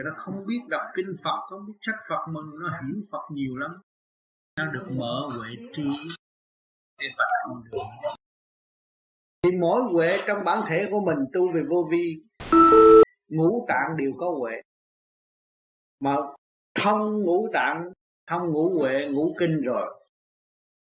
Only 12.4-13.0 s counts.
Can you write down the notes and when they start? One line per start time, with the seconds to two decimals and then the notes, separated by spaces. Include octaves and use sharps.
12.52 E4 E6
12.72 A4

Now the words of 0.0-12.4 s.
nó không biết đọc kinh Phật không biết sách Phật mừng nó hiểu Phật nhiều lắm nó được mở huệ trí. Để Phật không được thì mỗi huệ trong bản thể của mình tu về vô vi,